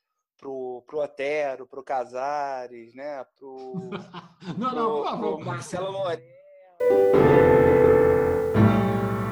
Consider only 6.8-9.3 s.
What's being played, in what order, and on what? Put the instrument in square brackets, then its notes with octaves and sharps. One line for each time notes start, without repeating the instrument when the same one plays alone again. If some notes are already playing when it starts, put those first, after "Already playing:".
Already playing: [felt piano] B4 D5
G4
[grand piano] F1 E2 D3 F3 [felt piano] A4
[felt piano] A4
B4
A4
B4
A4
[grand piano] B1 A2 G3 [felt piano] G4